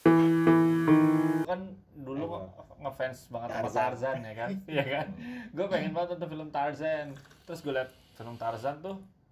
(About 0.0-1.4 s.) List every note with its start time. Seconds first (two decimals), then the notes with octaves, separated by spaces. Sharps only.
0.06 E3
0.47 E3
0.88 D#3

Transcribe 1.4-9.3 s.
kan dulu ngefans banget sama Tarzan. Tarzan ya kan iya kan gue pengen banget nonton film Tarzan terus gue liat film Tarzan tuh